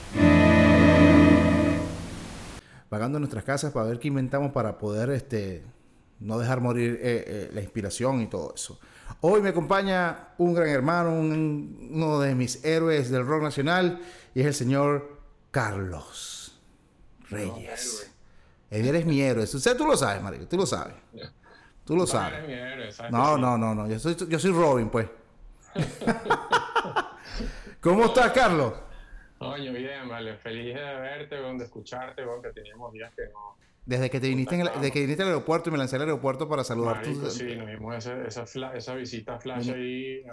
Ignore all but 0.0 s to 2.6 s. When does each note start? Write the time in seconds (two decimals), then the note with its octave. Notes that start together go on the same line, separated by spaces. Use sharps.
0.15 F2 A2 E3 D4 E4 D#5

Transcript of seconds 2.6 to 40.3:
pagando nuestras casas para ver qué inventamos para poder este, no dejar morir eh, eh, la inspiración y todo eso. Hoy me acompaña un gran hermano, un- uno de mis héroes del rock nacional, y es el señor Carlos Reyes. Él eres mi héroe. O sea, tú lo sabes, marico, tú lo sabes. Tú lo No, sabes. eres mi héroe, ¿sabes que No, no, no, no. Yo soy, yo soy Robin, pues. ¿Cómo estás, Carlos? Coño, bien, vale. Feliz de verte, de escucharte, que teníamos días que no. Desde que te viniste, en el- desde que viniste al aeropuerto y me lancé al aeropuerto para saludar Marico, sí, nos vimos esa, esa, fla- esa visita flash ahí en